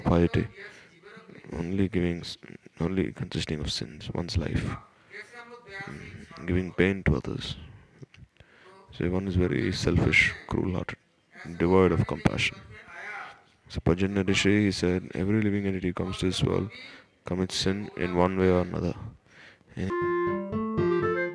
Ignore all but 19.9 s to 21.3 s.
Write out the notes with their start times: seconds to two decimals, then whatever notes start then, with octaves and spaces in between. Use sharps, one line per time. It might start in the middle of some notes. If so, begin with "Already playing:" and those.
Already playing: F4
20.02 F3
20.27 G3
20.52 A3
20.77 F3 G4
20.90 G4
21.02 F3 A4
21.15 C5